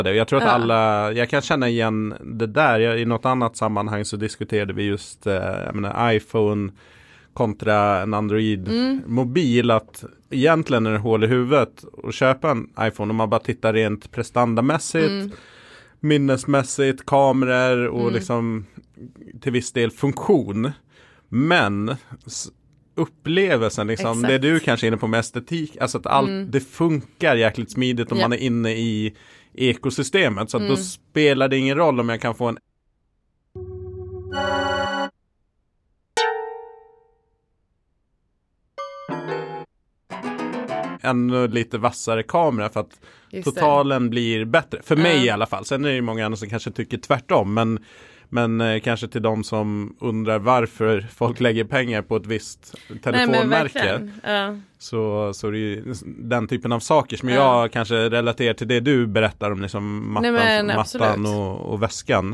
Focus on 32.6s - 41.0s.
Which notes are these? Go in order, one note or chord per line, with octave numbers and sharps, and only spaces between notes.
E2 G2 F#4
G3 C#4 F#6
A4 A#4 F#5 G5 A5 A#5
C#5 D6
D#3 E3 C4 F4 A5 G#6
G4 A#4 B4 G#5
C2 F#3 F5 B5
B3 G4 G#4 G#5
F3 B3 D#4 G#4
A3 B3 D4 A#4 C5
D2 D3 A3 E4 F#5
F3 C4 C#4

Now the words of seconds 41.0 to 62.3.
ännu lite vassare kamera för att Just totalen det. blir bättre. För mig i alla fall. Sen är det ju många andra som kanske tycker tvärtom. Men men eh, kanske till de som undrar varför folk lägger pengar på ett visst telefonmärke. Nej, så, så är det ju den typen av saker som ja. jag kanske relaterar till det du berättar om liksom mattan, Nej, mattan och, och, väskan.